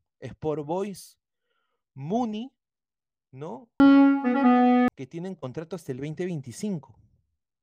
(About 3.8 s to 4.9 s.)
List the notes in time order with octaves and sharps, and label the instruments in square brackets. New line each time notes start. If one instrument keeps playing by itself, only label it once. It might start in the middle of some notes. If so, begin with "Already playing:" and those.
Already playing: [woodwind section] C#4
B3
C#4
B3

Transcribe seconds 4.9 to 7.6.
Que tienen contrato hasta el 2025.